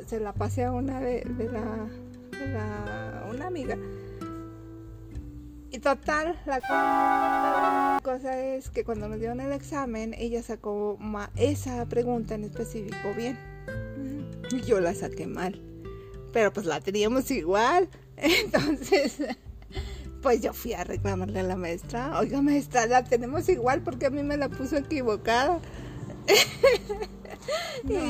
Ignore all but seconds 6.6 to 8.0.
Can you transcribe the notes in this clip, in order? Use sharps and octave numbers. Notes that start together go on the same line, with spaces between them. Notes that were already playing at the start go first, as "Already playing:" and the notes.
G5
C#4 E4 G4 F#5
F#5
E5
F#5
D5
C#4 F#4 F#5
E5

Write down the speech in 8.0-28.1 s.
cosa es que cuando nos dieron el examen, ella sacó ma- esa pregunta en específico bien. Y yo la saqué mal. Pero pues la teníamos igual. Entonces, pues yo fui a reclamarle a la maestra. Oiga, maestra, la tenemos igual porque a mí me la puso equivocada. Y,